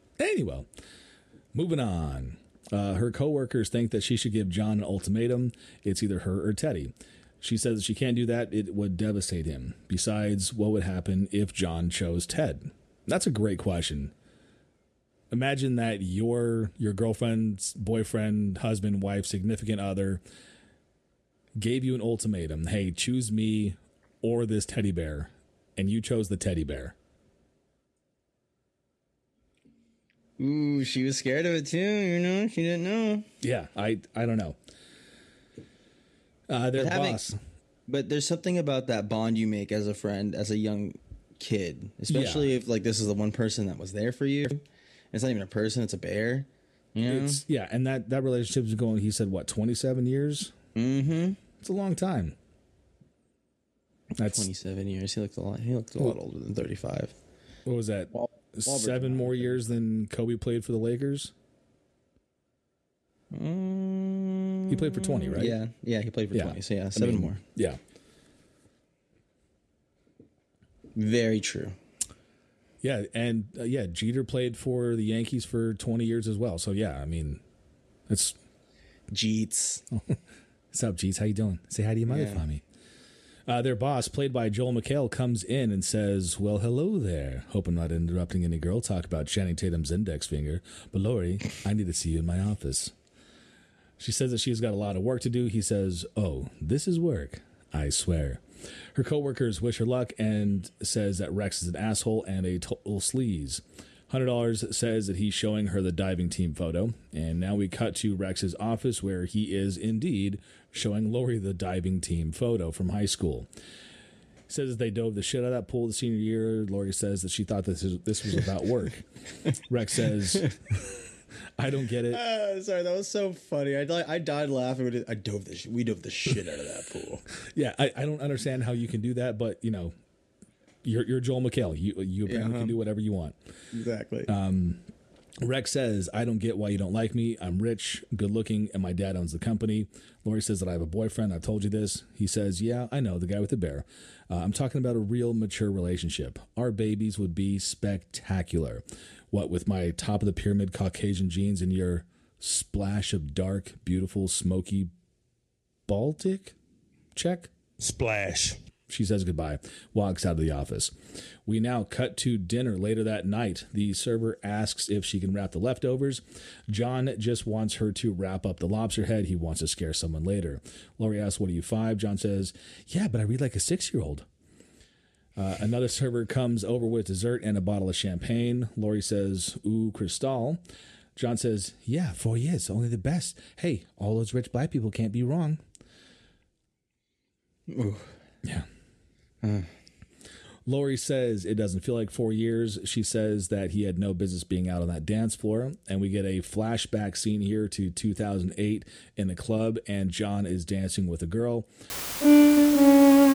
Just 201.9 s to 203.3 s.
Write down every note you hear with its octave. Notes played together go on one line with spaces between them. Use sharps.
D4
C#4